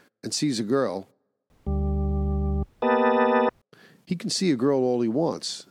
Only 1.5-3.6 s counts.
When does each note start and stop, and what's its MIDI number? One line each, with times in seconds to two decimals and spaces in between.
1.67 2.63 38
1.67 2.63 55
2.82 3.49 58
2.82 3.49 59
2.82 3.49 67
2.82 3.49 71
2.82 3.49 75
2.82 3.49 81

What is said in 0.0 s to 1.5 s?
and sees a girl,